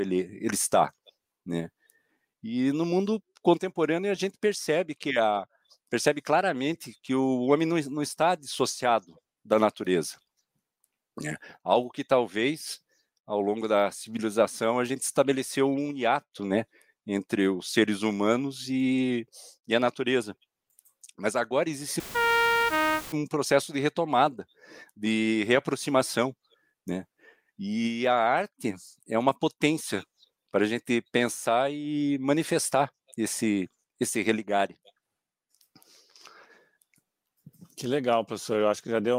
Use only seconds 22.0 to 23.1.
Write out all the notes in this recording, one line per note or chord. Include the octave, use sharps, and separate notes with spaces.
A#4
D#4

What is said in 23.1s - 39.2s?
um processo de retomada, de reaproximação, né? E a arte é uma potência para a gente pensar e manifestar esse esse religare. Que legal, professor. Eu acho que já deu